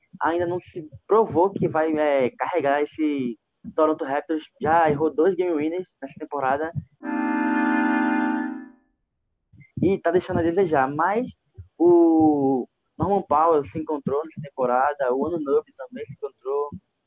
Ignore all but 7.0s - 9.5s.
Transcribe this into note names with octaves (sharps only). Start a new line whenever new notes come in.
G3 A#3 C4 D4 D#4 F4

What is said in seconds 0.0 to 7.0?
ainda não se provou que vai é, carregar esse Toronto Raptors. Já errou dois game winners nessa temporada